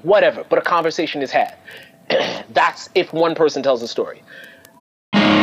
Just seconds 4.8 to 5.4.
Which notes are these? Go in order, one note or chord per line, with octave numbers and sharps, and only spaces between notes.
G#3 D#4 G#4 C#5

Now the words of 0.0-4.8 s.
Whatever, but a conversation is had. That's if one person tells the story.